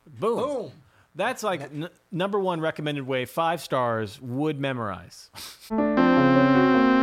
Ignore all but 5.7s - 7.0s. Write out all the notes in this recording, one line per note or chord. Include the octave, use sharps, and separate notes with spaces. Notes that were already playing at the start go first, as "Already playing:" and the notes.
Already playing: A3
D4
F3 C4
C#3
C#4
F#4
A#3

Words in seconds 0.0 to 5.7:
boom Boom. That's like n- number one recommended way. Five stars would memorize